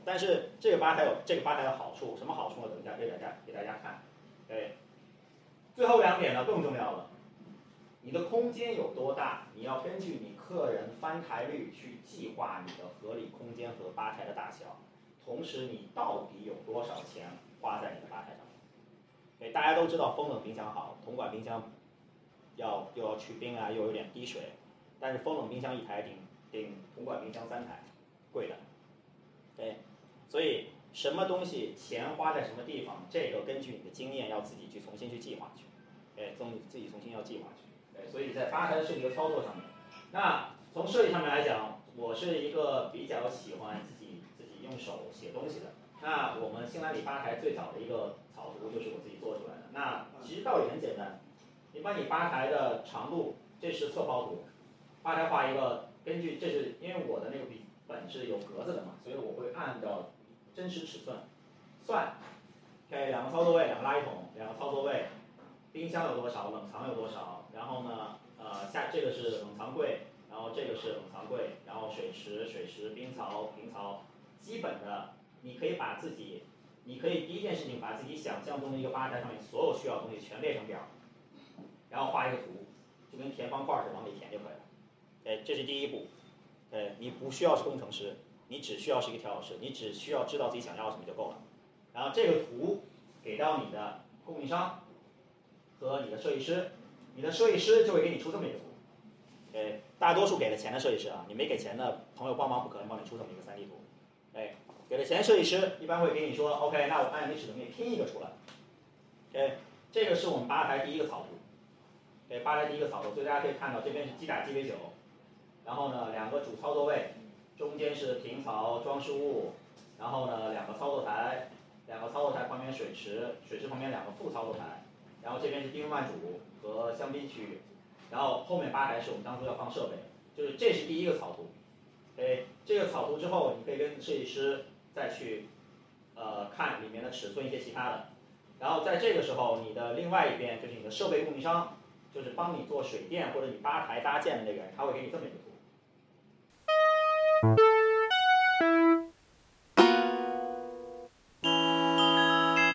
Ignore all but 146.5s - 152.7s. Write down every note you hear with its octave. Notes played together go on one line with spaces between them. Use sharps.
D#5
A2
A4
F#5
E4
A#3 B3 F4 F#4
E3 C#4 E4 F7 G7
D#6 G7
G#6
E6
G#6 C7 E7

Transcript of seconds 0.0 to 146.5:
但是这个吧台有这个吧台的好处，什么好处呢？等一下给大家给大家看，哎，最后两点呢更重要了。你的空间有多大？你要根据你客人翻台率去计划你的合理空间和吧台的大小，同时你到底有多少钱花在你的吧台上？对，大家都知道风冷冰箱好，铜管冰箱要又要去冰啊，又有点滴水，但是风冷冰箱一台顶顶铜管冰箱三台，贵的。对，所以什么东西钱花在什么地方，这个根据你的经验要自己去重新去计划去，哎，重自己重新要计划去。对，所以在吧台的设计和操作上面，那从设计上面来讲，我是一个比较喜欢自己自己用手写东西的。那我们新兰里吧台最早的一个草图就是我自己做出来的。那其实道理很简单，你把你吧台的长度，这是侧抛图，吧台画一个，根据这是因为我的那个笔本是有格子的嘛，所以我会按照真实尺寸算。OK，两个操作位，两个垃圾桶，两个操作位。冰箱有多少，冷藏有多少，然后呢，呃，下这个是冷藏柜，然后这个是冷藏柜，然后水池、水池、冰槽、冰槽，基本的，你可以把自己，你可以第一件事情把自己想象中的一个吧台上面所有需要的东西全列成表，然后画一个图，就跟填方块似的往里填就可以了。哎，这是第一步。哎，你不需要是工程师，你只需要是一个调酒师，你只需要知道自己想要什么就够了。然后这个图给到你的供应商。和你的设计师，你的设计师就会给你出这么一个图，哎，大多数给了钱的设计师啊，你没给钱的朋友帮忙不可能帮你出这么一个 3D 图，哎，给了钱设计师一般会给你说，OK，那我按你尺寸给你拼一个出来，OK，这个是我们吧台第一个草图，对，吧台第一个草图，所以大家可以看到这边是击打鸡尾酒，然后呢两个主操作位，中间是平槽装饰物，然后呢两个操作台，两个操作台旁边水池，水池旁边两个副操作台。然后这边是低温慢煮和香槟区域，然后后面吧台是我们当初要放设备，就是这是第一个草图，哎，这个草图之后，你可以跟设计师再去，呃，看里面的尺寸一些其他的，然后在这个时候，你的另外一边就是你的设备供应商，就是帮你做水电或者你吧台搭建的那个人，他会给你这么一个图